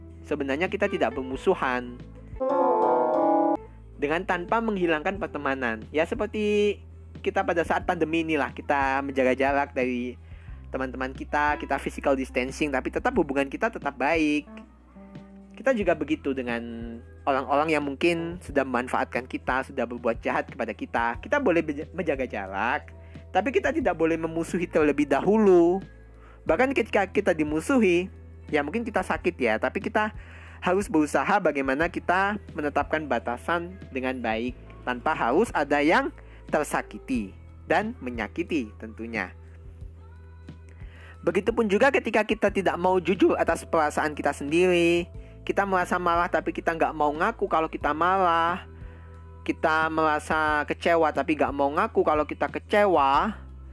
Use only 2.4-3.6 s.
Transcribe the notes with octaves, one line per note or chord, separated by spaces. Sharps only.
C4
F3 C#4
B3
A3
D#3 B3
C4
E3 D4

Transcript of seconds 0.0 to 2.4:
sebenarnya kita tidak bermusuhan